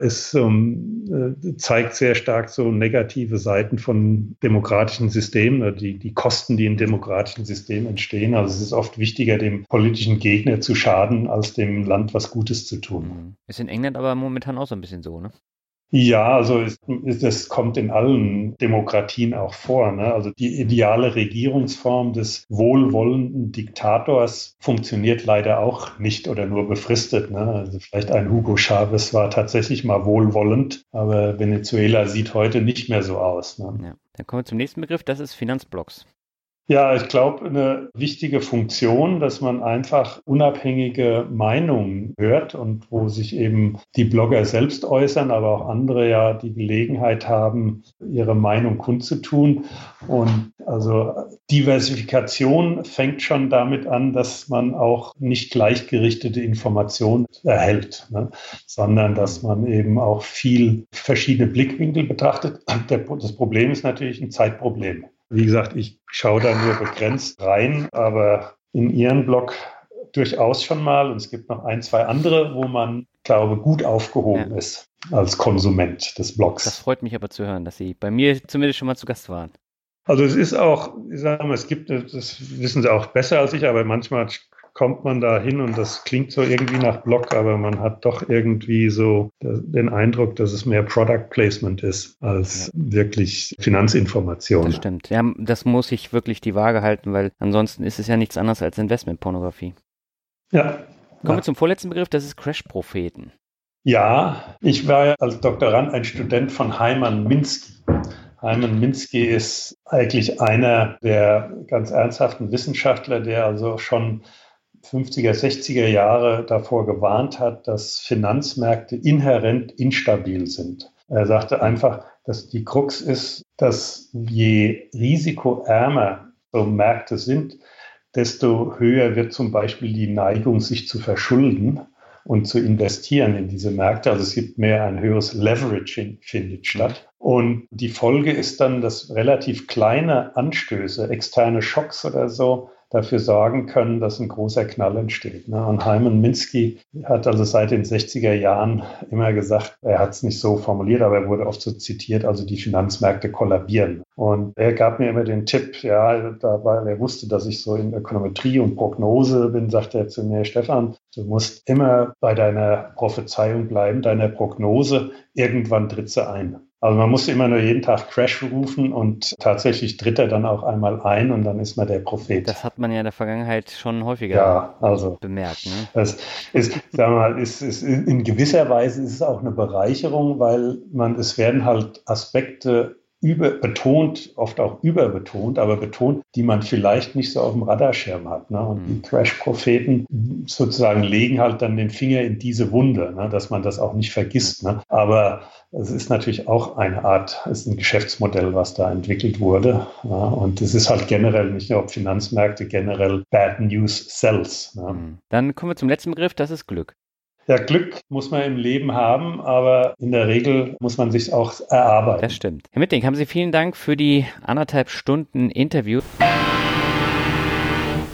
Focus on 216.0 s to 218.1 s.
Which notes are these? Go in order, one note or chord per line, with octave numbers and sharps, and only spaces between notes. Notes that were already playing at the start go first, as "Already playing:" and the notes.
D#2 A#2 D3 E3 C5 F5 B6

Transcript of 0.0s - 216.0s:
Es ähm, äh, zeigt sehr stark so negative Seiten von demokratischen Systemen, die, die Kosten, die in demokratischen Systemen entstehen. Also es ist oft wichtiger, dem politischen Gegner zu schaden, als dem Land was Gutes zu tun. Mhm. Ist in England aber momentan auch so ein bisschen so, ne? Ja, also es, das kommt in allen Demokratien auch vor. Ne? Also die ideale Regierungsform des wohlwollenden Diktators funktioniert leider auch nicht oder nur befristet. Ne? Also vielleicht ein Hugo Chavez war tatsächlich mal wohlwollend, aber Venezuela sieht heute nicht mehr so aus. Ne? Ja. Dann kommen wir zum nächsten Begriff, das ist Finanzblocks. Ja, ich glaube, eine wichtige Funktion, dass man einfach unabhängige Meinungen hört und wo sich eben die Blogger selbst äußern, aber auch andere ja die Gelegenheit haben, ihre Meinung kundzutun. Und also Diversifikation fängt schon damit an, dass man auch nicht gleichgerichtete Informationen erhält, ne? sondern dass man eben auch viel verschiedene Blickwinkel betrachtet. Das Problem ist natürlich ein Zeitproblem. Wie gesagt, ich schaue da nur begrenzt rein, aber in Ihren Blog durchaus schon mal. Und es gibt noch ein, zwei andere, wo man, glaube gut aufgehoben ja. ist als Konsument des Blogs. Das freut mich aber zu hören, dass Sie bei mir zumindest schon mal zu Gast waren. Also es ist auch, ich sage mal, es gibt, das wissen Sie auch besser als ich, aber manchmal kommt man da hin und das klingt so irgendwie nach Blog, aber man hat doch irgendwie so den Eindruck, dass es mehr Product Placement ist als ja. wirklich Finanzinformation. Das stimmt. Ja, das muss ich wirklich die Waage halten, weil ansonsten ist es ja nichts anderes als Investmentpornografie. Ja. Kommen wir zum vorletzten Begriff, das ist Crash-Propheten. Ja, ich war ja als Doktorand ein Student von Heimann Minsky. Heimann Minsky ist eigentlich einer der ganz ernsthaften Wissenschaftler, der also schon 50er, 60er Jahre davor gewarnt hat, dass Finanzmärkte inhärent instabil sind. Er sagte einfach, dass die Krux ist, dass je risikoärmer so Märkte sind, desto höher wird zum Beispiel die Neigung, sich zu verschulden und zu investieren in diese Märkte. Also es gibt mehr ein höheres Leveraging findet statt. Und die Folge ist dann, dass relativ kleine Anstöße, externe Schocks oder so, dafür sorgen können, dass ein großer Knall entsteht. Ne? Und Hyman Minsky hat also seit den 60er Jahren immer gesagt, er hat es nicht so formuliert, aber er wurde oft so zitiert, also die Finanzmärkte kollabieren. Und er gab mir immer den Tipp, ja, da, weil er wusste, dass ich so in Ökonometrie und Prognose bin, sagte er zu mir, Stefan, du musst immer bei deiner Prophezeiung bleiben, deiner Prognose, irgendwann tritt sie ein. Also man muss immer nur jeden Tag Crash rufen und tatsächlich tritt er dann auch einmal ein und dann ist man der Prophet. Das hat man ja in der Vergangenheit schon häufiger ja, also, bemerkt. Ne? Das ist, wir mal, ist, ist, in gewisser Weise ist es auch eine Bereicherung, weil man, es werden halt Aspekte überbetont, oft auch überbetont, aber betont, die man vielleicht nicht so auf dem Radarschirm hat. Ne? Und die mhm. Crash-Propheten sozusagen legen halt dann den Finger in diese Wunde, ne? dass man das auch nicht vergisst. Ne? Aber es ist natürlich auch eine Art, es ist ein Geschäftsmodell, was da entwickelt wurde. Ja? Und es ist halt generell nicht nur auf Finanzmärkte, generell Bad News Sells. Ne? Mhm. Dann kommen wir zum letzten Begriff, das ist Glück. Ja, Glück muss man im Leben haben, aber in der Regel muss man sich auch erarbeiten. Das stimmt. Herr Mittling, haben Sie vielen Dank für die anderthalb Stunden Interview.